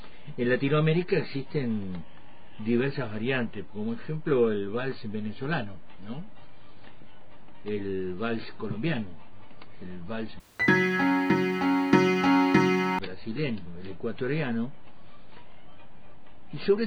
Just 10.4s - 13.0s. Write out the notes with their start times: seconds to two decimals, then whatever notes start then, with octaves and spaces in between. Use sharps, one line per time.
10.60 B6
10.68 F#3 G#6
10.99 C#4
11.30 F#3
11.61 C#4
11.93 F#3
12.23 C#4
12.54 F#3